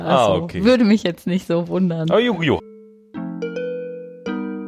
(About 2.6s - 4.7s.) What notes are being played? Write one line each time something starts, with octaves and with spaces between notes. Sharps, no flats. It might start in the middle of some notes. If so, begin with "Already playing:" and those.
Already playing: G#3 A4
F3 A3 C4 D#4
A#4
B4
G3 B3 D#4 A#4